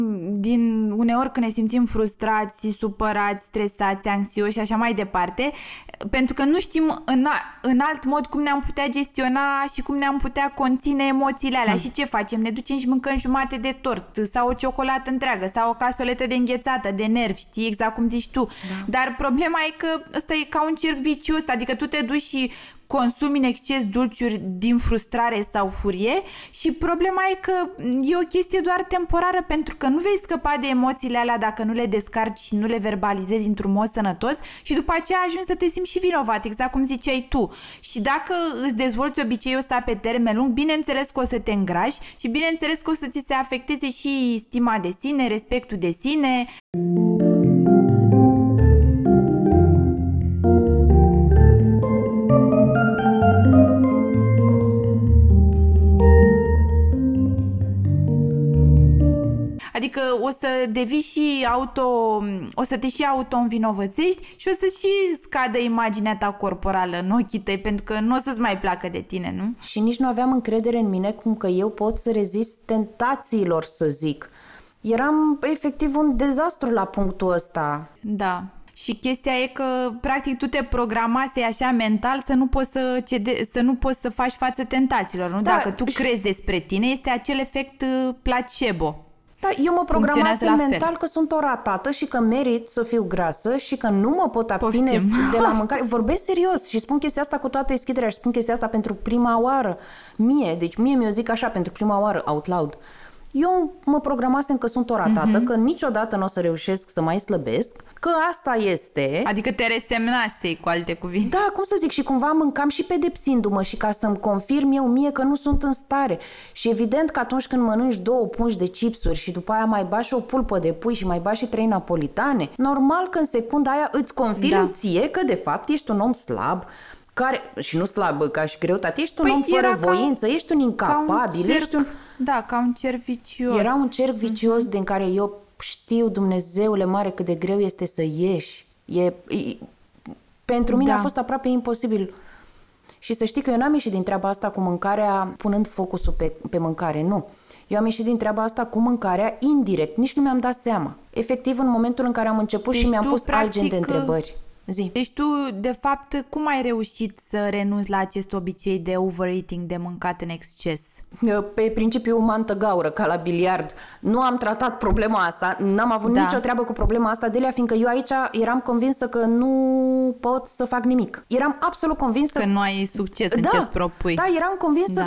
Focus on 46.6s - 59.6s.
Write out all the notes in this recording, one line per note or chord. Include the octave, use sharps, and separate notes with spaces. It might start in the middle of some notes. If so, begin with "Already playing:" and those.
F3
A3
F3 D4
C3
G3 F4
A2
C4 G4
A2
D2 A4
C3
G3 F4
D#3
G4
F2 F4
C3
F2
F2
A#3 F4
D2
F3 G4
D2
G4
A2 A4
A3
A3 C5
A3
C3 D5
A3 D#5
A3 F5
A3 G5
G2 F5
C4
D#5
C4
C5
A3
A2
A#3
A2
A2
D#2
G3
D#2
G3
D#2 A#4
A3
D#2
D#2
C4
G2
G2
G2
D3
A#3
D3
D2
A#2
D4
A#2